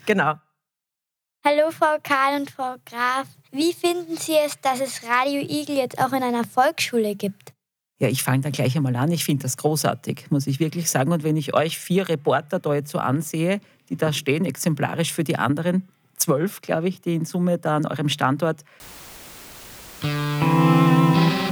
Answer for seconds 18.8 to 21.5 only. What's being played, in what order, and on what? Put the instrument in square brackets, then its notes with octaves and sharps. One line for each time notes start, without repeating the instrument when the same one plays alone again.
[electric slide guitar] D3
[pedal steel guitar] E3 [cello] C4
[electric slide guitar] F#3 G3 G4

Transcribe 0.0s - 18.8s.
Genau. Hallo Frau Karl und Frau Graf. Wie finden Sie es, dass es Radio Igel jetzt auch in einer Volksschule gibt? Ja, ich fange da gleich einmal an. Ich finde das großartig, muss ich wirklich sagen. Und wenn ich euch vier Reporter da jetzt so ansehe, die da stehen, exemplarisch für die anderen zwölf, glaube ich, die in Summe da an eurem Standort